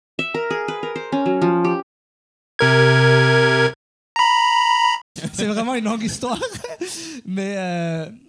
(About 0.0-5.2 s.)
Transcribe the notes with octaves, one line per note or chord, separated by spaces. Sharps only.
E5
A#4
G#4
B4
A#4
C5
C#4
F#3
F3
G4
C3 A#4 G#6
A#5 B5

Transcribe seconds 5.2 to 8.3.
C'est vraiment une longue histoire. mais euh,